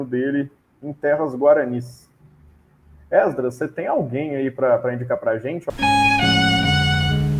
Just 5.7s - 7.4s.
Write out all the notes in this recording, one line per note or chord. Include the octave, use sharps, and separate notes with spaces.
G#2 G#3 C#4 G#5
A2 F3 G#3 C#4 F#5
F2 D3 G#3 F#5
D2 D3 G#3